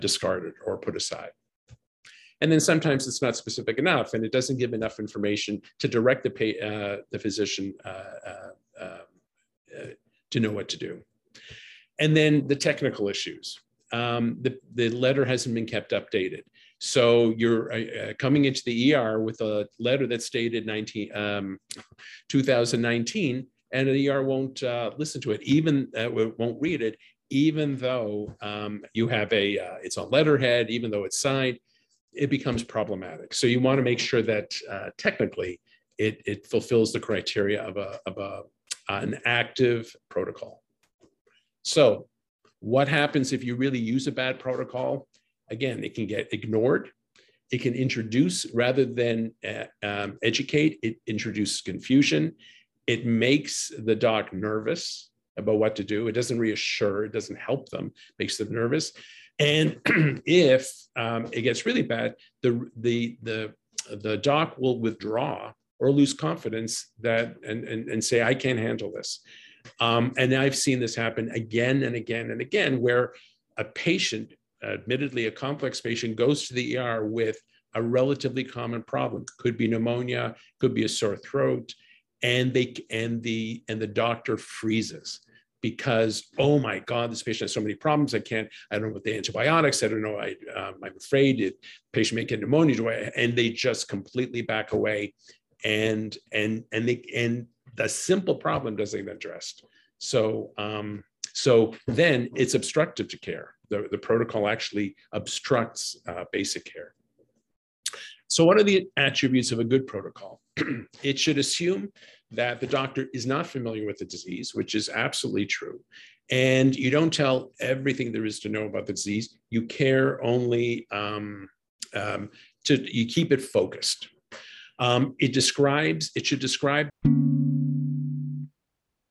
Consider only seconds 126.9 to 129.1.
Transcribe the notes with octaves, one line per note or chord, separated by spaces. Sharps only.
D3 A#3 B3 C#4